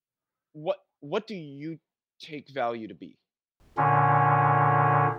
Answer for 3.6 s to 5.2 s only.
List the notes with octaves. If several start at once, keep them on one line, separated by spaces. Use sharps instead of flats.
A#2 D3 C#4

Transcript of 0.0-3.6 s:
what what do you take value to be